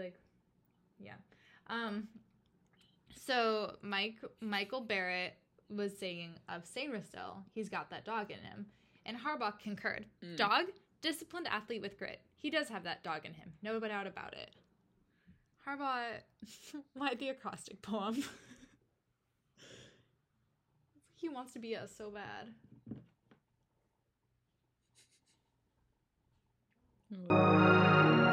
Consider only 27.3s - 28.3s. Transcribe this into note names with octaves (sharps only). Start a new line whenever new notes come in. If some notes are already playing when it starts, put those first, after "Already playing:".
Already playing: G#2 D#3 F#3 D#6
F6
A#2 F#3 F6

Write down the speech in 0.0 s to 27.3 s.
like, yeah. Um, so Mike Michael Barrett was saying of Sainristil, he's got that dog in him, and Harbaugh concurred. Mm. Dog, disciplined athlete with grit. He does have that dog in him, no doubt about it. Harbaugh, why the acrostic poem? he wants to be us so bad. Oh,